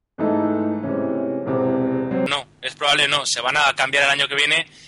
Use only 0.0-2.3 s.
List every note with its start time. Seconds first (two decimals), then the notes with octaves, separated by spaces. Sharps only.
0.18 G#2 E3 A3 D#4 A4
0.83 C3 E3 G#3 C#4
1.46 E1 E2 C3
2.11 F#3 C4